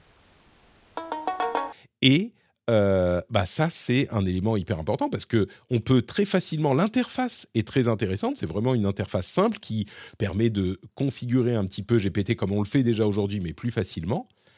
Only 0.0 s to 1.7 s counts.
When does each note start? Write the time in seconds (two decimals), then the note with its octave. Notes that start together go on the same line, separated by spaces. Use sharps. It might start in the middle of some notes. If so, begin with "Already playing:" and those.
0.97 E4
1.12 D#4
1.27 F#4
1.40 A#3 F#4
1.55 C#4 D#4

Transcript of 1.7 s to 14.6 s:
Et euh, bah ça, c'est un élément hyper important parce que on peut très facilement. L'interface est très intéressante. C'est vraiment une interface simple qui permet de configurer un petit peu GPT comme on le fait déjà aujourd'hui, mais plus facilement.